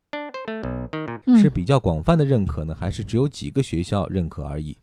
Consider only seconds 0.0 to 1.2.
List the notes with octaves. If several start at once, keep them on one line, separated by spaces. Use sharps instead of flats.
D4
C5
A3
B1
D#3
A#2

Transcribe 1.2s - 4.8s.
是比较广泛的认可呢，还是只有几个学校认可而已？